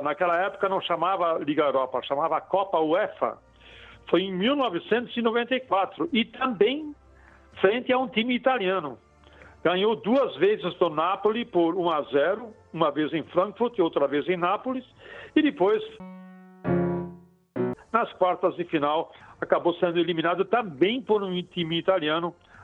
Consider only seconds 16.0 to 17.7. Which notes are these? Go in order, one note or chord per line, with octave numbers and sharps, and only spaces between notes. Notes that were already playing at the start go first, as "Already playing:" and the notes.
Already playing: F#3 F#4
F2 C#3 F3
B2 F#3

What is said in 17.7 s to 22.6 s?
nas quartas de final acabou sendo eliminado também por um time italiano